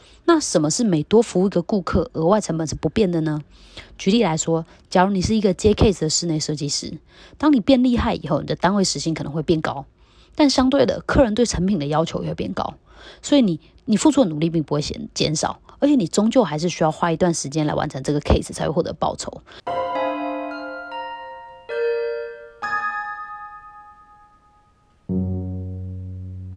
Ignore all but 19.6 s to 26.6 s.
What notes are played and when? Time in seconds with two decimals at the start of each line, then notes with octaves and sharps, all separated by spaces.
19.67 C5 F5 B5
19.95 D4 E5 G#5
20.51 F6
20.92 A#5
21.69 A#4 D5 G6
22.62 G#5 D#6 G#6 A6
25.09 F#2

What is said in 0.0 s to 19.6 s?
那什么是每多服务一个顾客，额外成本是不变的呢？举例来说，假如你是一个接 case 的室内设计师，当你变厉害以后，你的单位时薪可能会变高，但相对的，客人对成品的要求也会变高，所以你你付出的努力并不会减减少。而且你终究还是需要花一段时间来完成这个 case 才会获得报酬，